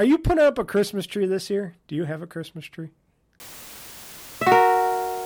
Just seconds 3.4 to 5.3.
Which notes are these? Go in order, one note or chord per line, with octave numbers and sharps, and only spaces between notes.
E5
F#4
A#4